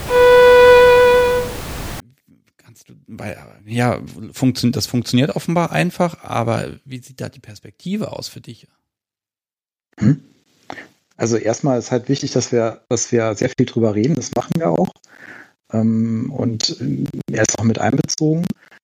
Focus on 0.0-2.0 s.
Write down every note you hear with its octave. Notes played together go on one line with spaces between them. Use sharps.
B4